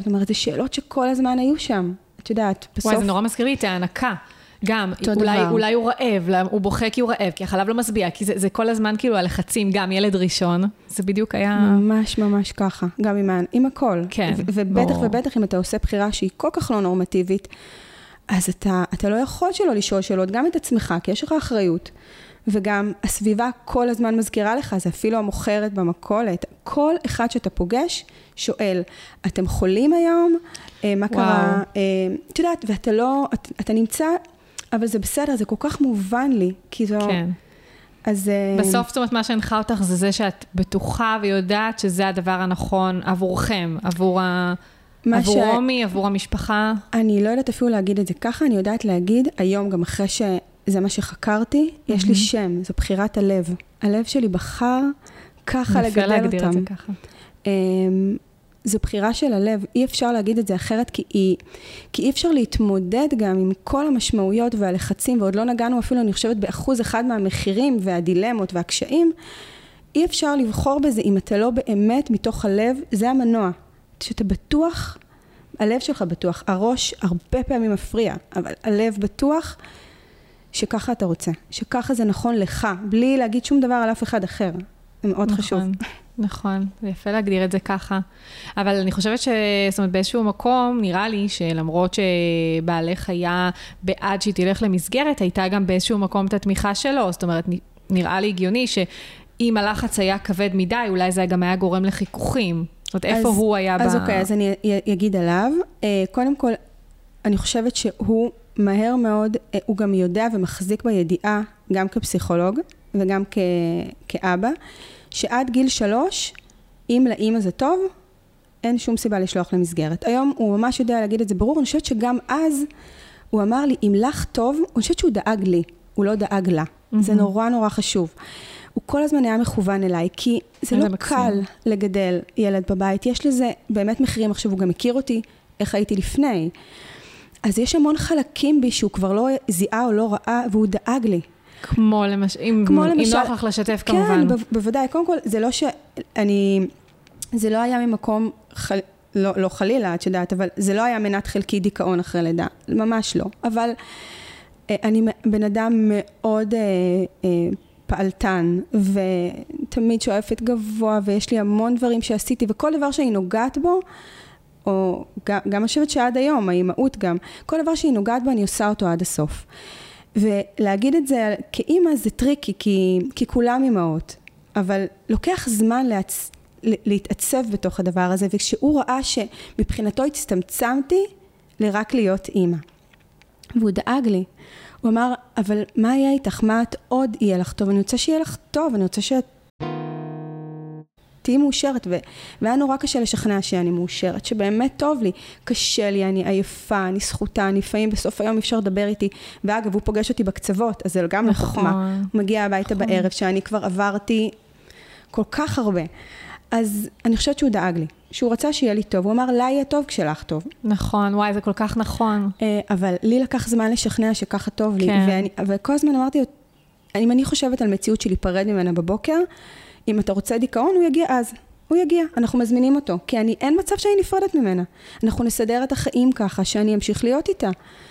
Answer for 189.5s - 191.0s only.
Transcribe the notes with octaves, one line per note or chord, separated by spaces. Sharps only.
D#3 A3 B3 F4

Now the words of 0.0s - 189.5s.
זאת אומרת, זה שאלות שכל הזמן היו שם. את יודעת, בסוף... וואי, זה נורא מזכיר לי את ההנקה. גם, אולי, דבר. אולי הוא רעב, הוא בוכה כי הוא רעב, כי החלב לא משביע, כי זה, זה כל הזמן כאילו הלחצים, גם ילד ראשון, זה בדיוק היה... ממש ממש ככה, גם עם, עם הכל. כן, ו- ובטח ברור. ובטח אם אתה עושה בחירה שהיא כל כך לא נורמטיבית, אז אתה, אתה לא יכול שלא לשאול שאלות, גם את עצמך, כי יש לך אחריות. וגם הסביבה כל הזמן מזכירה לך, זה אפילו המוכרת במכולת. כל אחד שאתה פוגש שואל, אתם חולים היום? אה, מה קרה? אה, את יודעת, ואתה לא, אתה, אתה נמצא, אבל זה בסדר, זה כל כך מובן לי, כי זו... כן. אז... אה, בסוף, זאת אומרת, מה שהנחה אותך זה זה שאת בטוחה ויודעת שזה הדבר הנכון עבורכם, עבור, ה... עבור ש- רומי, עבור המשפחה. אני לא יודעת אפילו להגיד את זה ככה, אני יודעת להגיד, היום גם אחרי שזה מה שחקרתי, יש לי שם, זו בחירת הלב. הלב שלי בחר ככה יפה לגדל להגדיר את זה אותם. ככה. זו בחירה של הלב, אי אפשר להגיד את זה אחרת, כי, היא, כי אי אפשר להתמודד גם עם כל המשמעויות והלחצים, ועוד לא נגענו אפילו, אני חושבת, באחוז אחד מהמחירים והדילמות והקשיים, אי אפשר לבחור בזה אם אתה לא באמת מתוך הלב, זה המנוע. שאתה בטוח, הלב שלך בטוח, הראש הרבה פעמים מפריע, אבל הלב בטוח שככה אתה רוצה, שככה זה נכון לך, בלי להגיד שום דבר על אף אחד אחר. זה מאוד חשוב. נכון. זה יפה להגדיר את זה ככה. אבל אני חושבת ש... זאת אומרת, באיזשהו מקום, נראה לי שלמרות שבעלך היה בעד שהיא תלך למסגרת, הייתה גם באיזשהו מקום את התמיכה שלו. זאת אומרת, נראה לי הגיוני שאם הלחץ היה כבד מדי, אולי זה גם היה גורם לחיכוכים. זאת אומרת, איפה אז, הוא היה אז ב... אז אוקיי, אז אני אגיד עליו. אה, קודם כל, אני חושבת שהוא מהר מאוד, אה, הוא גם יודע ומחזיק בידיעה, גם כפסיכולוג וגם כ, כאבא, שעד גיל שלוש, אם לאימא זה טוב, אין שום סיבה לשלוח למסגרת. היום הוא ממש יודע להגיד את זה ברור, אני חושבת שגם אז הוא אמר לי, אם לך טוב, אני חושבת שהוא דאג לי, הוא לא דאג לה. Mm-hmm. זה נורא נורא חשוב. הוא כל הזמן היה מכוון אליי, כי זה לא מקסים. קל לגדל ילד בבית, יש לזה באמת מחירים, עכשיו הוא גם מכיר אותי, איך הייתי לפני. אז יש המון חלקים בי שהוא כבר לא זיהה או לא ראה, והוא דאג לי. כמו למשל, אם, כמו למשל, אם נוח לך לשתף כן, כמובן. כן, בוודאי. קודם כל, זה לא שאני, זה לא היה ממקום, חל, לא, לא חלילה, את יודעת, אבל זה לא היה מנת חלקי דיכאון אחרי לידה, ממש לא. אבל אה, אני בן אדם מאוד אה, אה, פעלתן, ותמיד שואפת גבוה, ויש לי המון דברים שעשיתי, וכל דבר שאני נוגעת בו, או גם, גם חושבת שעד היום, האימהות גם, כל דבר שהיא נוגעת בו, אני עושה אותו עד הסוף. ולהגיד את זה כאימא זה טריקי, כי, כי כולם אימהות, אבל לוקח זמן להצ... להתעצב בתוך הדבר הזה, וכשהוא ראה שמבחינתו הצטמצמתי לרק להיות אימא. והוא דאג לי. הוא אמר, אבל מה יהיה איתך? מה את עוד יהיה לך טוב? אני רוצה שיהיה לך טוב, אני רוצה שאת